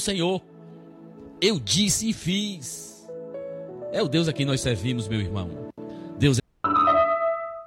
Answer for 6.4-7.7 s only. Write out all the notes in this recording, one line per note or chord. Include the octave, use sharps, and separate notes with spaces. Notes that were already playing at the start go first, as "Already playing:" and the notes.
E6
D#6
E5